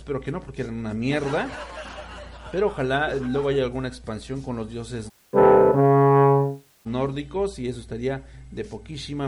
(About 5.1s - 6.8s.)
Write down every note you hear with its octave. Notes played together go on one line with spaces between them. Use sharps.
D#2 C3 G3 A4 B4
C#3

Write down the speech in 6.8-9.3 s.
nórdicos y eso estaría de poquísima